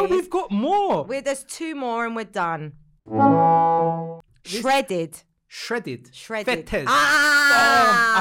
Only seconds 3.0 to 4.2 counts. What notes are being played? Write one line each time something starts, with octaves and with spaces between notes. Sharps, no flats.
A2
C#4
E3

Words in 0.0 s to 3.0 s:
Oh, we've got more. We're, there's two more and we're done.